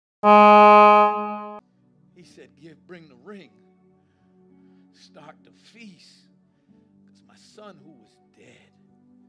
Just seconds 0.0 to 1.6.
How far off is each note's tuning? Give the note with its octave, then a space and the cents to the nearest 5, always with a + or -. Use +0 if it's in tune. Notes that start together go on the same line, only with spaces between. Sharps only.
G#3 +10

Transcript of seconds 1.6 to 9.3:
he said, Give, bring the ring. Start the feast. Because my son who was dead